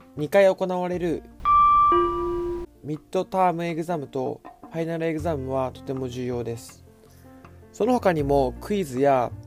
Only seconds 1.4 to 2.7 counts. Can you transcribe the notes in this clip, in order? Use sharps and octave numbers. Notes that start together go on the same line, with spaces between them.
D6
F4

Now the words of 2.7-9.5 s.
ミッドタームエグザムとファイナルエグザムはとても重要です。その他にもクイズや